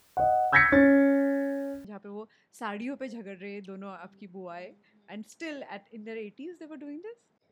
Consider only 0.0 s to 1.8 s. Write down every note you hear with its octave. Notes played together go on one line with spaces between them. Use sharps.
D#5 F#5
E6 G6 G#6 A#6 B6 C#7
C#4 A6